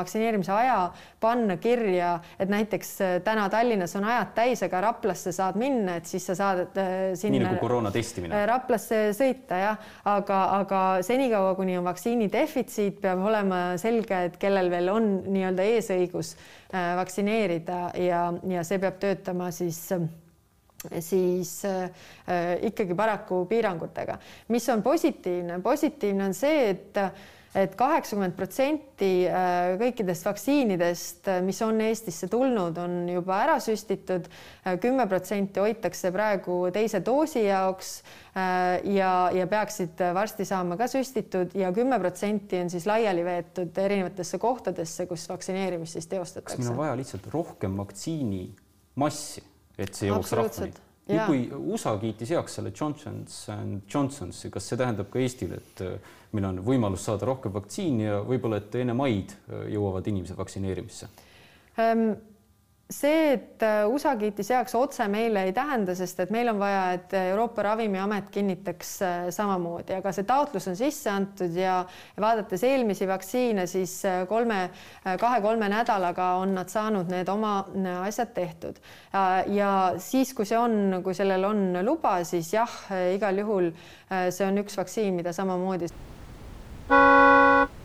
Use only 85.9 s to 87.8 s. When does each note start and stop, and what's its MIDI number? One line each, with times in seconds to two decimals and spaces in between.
86.90 87.63 61
86.90 87.63 71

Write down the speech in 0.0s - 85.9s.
vaktsineerimise aja panna kirja, et näiteks äh, täna Tallinnas on ajad täis, aga Raplasse saad minna, et siis sa saad äh, sinna. nii nagu koroona testimine. Raplasse sõita jah, aga, aga senikaua, kuni on vaktsiini defitsiit, peab olema selge, et kellel veel on nii-öelda eesõigus vaktsineerida ja, ja see peab töötama siis siis äh, ikkagi paraku piirangutega, mis on positiivne, positiivne on see, et et kaheksakümmend protsenti äh, kõikidest vaktsiinidest, äh, mis on Eestisse tulnud, on juba ära süstitud. Kümme protsenti hoitakse praegu teise doosi jaoks ja, ja peaksid varsti saama ka süstitud ja kümme protsenti on siis laiali veetud erinevatesse kohtadesse, kus vaktsineerimist siis teostatakse. kas meil on vaja lihtsalt rohkem vaktsiinimassi, et see jõuaks rahvani? nüüd, kui USA kiitis heaks selle Johnsons and Johnsonsi, kas see tähendab ka Eestile, et äh, meil on võimalus saada rohkem vaktsiini ja võib-olla, et enne maid äh, jõuavad inimesed vaktsineerimisse um,? See, et äh, USA kiitis heaks otse meile ei tähenda, sest et meil on vaja, et Euroopa Ravimiamet kinnitaks äh, samamoodi, aga see taotlus on sisse antud ja vaadates eelmisi vaktsiine, siis äh, kolme, kahe-kolme nädalaga on nad saanud need oma asjad tehtud. ja siis, kui see on, kui sellel on luba, siis jah, igal juhul see on üks vaktsiin, mida samamoodi